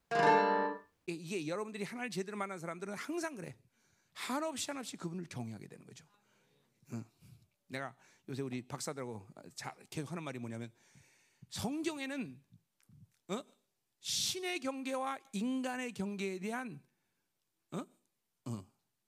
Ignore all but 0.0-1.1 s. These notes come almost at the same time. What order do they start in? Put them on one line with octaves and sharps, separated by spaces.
A#3 G#3 G3 D4 A4